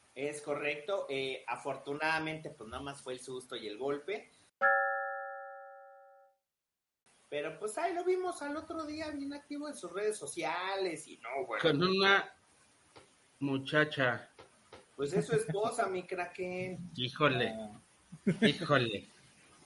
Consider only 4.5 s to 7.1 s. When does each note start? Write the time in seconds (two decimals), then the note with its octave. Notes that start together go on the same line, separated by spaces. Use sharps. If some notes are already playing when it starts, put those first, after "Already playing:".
4.61 C#5 G5 E6 F6 G#6 A6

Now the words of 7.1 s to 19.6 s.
Pero pues ahí lo vimos al otro día bien activo en sus redes sociales y no, bueno. Con una muchacha. Pues es su esposa, mi kraken. Híjole, híjole.